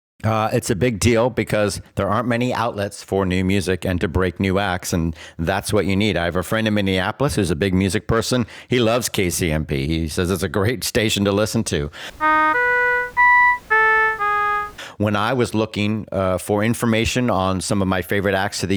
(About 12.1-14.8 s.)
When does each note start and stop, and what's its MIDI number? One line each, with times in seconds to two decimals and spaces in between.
12.22 12.52 63
12.54 13.05 71
13.17 13.52 83
13.71 14.13 69
14.20 14.65 68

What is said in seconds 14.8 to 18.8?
When I was looking uh, for information on some of my favorite acts of the